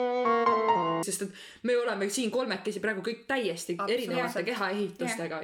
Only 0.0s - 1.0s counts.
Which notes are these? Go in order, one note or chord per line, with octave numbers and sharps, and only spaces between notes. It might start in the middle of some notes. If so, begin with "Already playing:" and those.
Already playing: B3
A#3 C#6
A#3 C6
A3
A#5
F3
E3